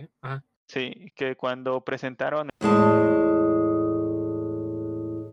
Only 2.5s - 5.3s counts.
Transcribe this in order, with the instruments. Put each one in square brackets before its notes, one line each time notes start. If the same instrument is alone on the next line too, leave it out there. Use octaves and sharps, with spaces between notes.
[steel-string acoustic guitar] E2 A2 G#3 A5